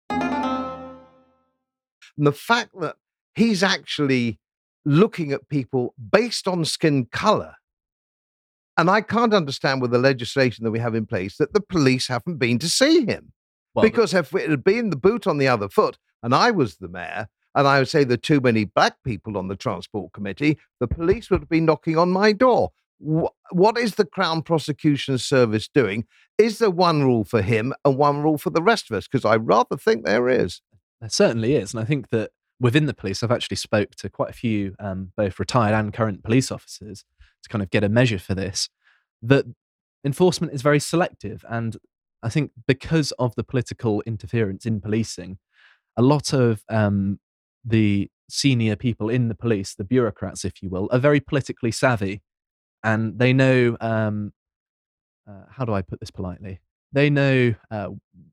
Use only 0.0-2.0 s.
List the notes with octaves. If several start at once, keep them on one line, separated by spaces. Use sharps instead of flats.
E2 C3 G#3 G#4
F4
D4
C4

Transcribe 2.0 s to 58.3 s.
And the fact that he's actually looking at people based on skin color. And I can't understand with the legislation that we have in place that the police haven't been to see him. Well, because if it had been the boot on the other foot and I was the mayor, and I would say there are too many black people on the transport committee, the police would have been knocking on my door. Wh- What is the Crown Prosecution Service doing? Is there one rule for him and one rule for the rest of us? Because I rather think there is. There certainly is, and I think that within the police, I've actually spoke to quite a few, um, both retired and current police officers, to kind of get a measure for this. That enforcement is very selective, and I think because of the political interference in policing, a lot of um, the senior people in the police, the bureaucrats, if you will, are very politically savvy, and they know. Um, uh, how do I put this politely? They know uh,